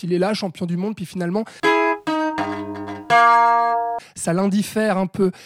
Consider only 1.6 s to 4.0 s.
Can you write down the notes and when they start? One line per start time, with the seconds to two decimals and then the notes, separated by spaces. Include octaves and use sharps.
1.63 E4 G#4
2.07 D#4
2.38 G2
3.10 A#3